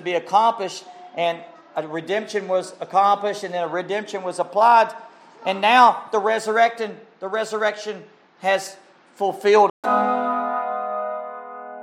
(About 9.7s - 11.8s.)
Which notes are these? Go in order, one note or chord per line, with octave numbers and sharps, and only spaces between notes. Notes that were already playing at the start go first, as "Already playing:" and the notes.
G#3 B3 D#5 F5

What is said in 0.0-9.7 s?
be accomplished, and a redemption was accomplished, and then a redemption was applied, and now the resurrection, the resurrection has fulfilled